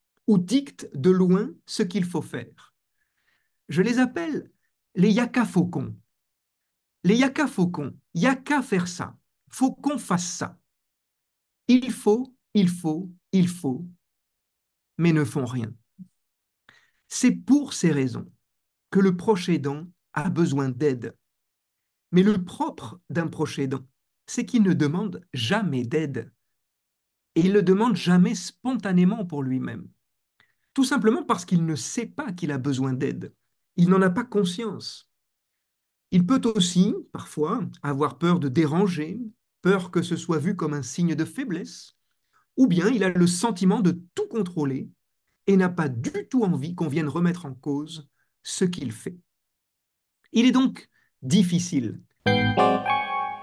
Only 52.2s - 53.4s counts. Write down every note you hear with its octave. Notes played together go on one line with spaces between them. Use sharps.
A1 G#2 B3 G5 G6 C7
F#3 G#3 C4 F#4 C5 D5
G5 G#5 C#6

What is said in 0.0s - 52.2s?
ou dictent de loin ce qu'il faut faire. Je les appelle les yaka faucons. Les yaka faucons, yaka faire ça, faut qu'on fasse ça. Il faut, il faut, il faut, mais ne font rien. C'est pour ces raisons que le proche a besoin d'aide. Mais le propre d'un proche c'est qu'il ne demande jamais d'aide. Et il ne demande jamais spontanément pour lui-même. Tout simplement parce qu'il ne sait pas qu'il a besoin d'aide il n'en a pas conscience. Il peut aussi, parfois, avoir peur de déranger, peur que ce soit vu comme un signe de faiblesse, ou bien il a le sentiment de tout contrôler et n'a pas du tout envie qu'on vienne remettre en cause ce qu'il fait. Il est donc difficile